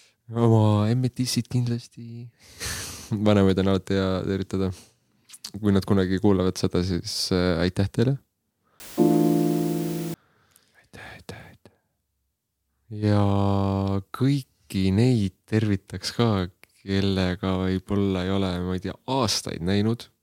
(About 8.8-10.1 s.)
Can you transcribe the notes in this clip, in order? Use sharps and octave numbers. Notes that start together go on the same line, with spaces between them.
E3 A3 D4 F4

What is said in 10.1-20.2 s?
aitäh, aitäh, aitäh. ja kõiki neid tervitaks ka, kellega võib-olla ei ole, ma ei tea, aastaid näinud,